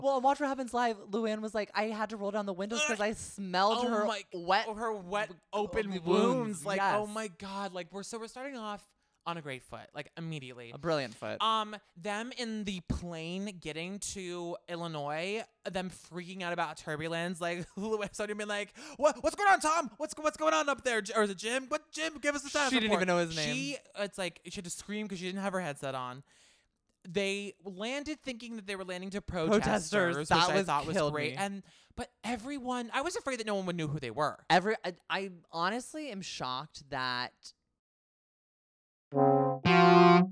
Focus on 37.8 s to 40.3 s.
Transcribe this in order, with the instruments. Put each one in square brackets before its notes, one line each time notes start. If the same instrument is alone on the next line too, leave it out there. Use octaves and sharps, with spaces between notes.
[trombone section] C#3 C4
[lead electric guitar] F3 [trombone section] F4 F#4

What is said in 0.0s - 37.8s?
Well, Watch What Happens Live, Luann was like, I had to roll down the windows because I smelled oh her my wet, her wet open wounds, wounds. Like oh my god, like we're so we're starting off on a great foot, like immediately. a brilliant foot. Um, them in the plane getting to Illinois, them freaking out about turbulence, like Sonja being like, "What? What's going on, Tom? What's what's going on up there?" Or is it Jim? What Jim? Give us the status She didn't even know his name. She, it's like she had to scream because she didn't have her headset on. They landed thinking that they were landing to protesters, Protesters. which That I was- thought was great. me. And but everyone, I was afraid that no one would know who they were. Every, I, I honestly am shocked that